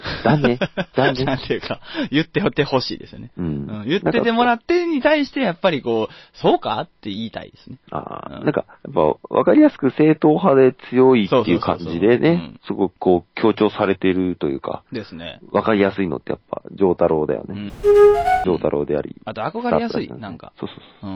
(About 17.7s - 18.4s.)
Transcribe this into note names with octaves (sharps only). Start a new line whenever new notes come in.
G#4
G#4
F5
F#5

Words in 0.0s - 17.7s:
だね。だね。なんていうか、言ってほしいですよね。ううんん、言っててもらってに対してやっぱりこう、そうかって言いたいですね。ああ、うんなんか、やっぱ、わかりやすく正統派で強いっていう感じでねん、すごくこう、強調されているというか、ですね。わかりやすいのってやっぱ、上太郎だようんね。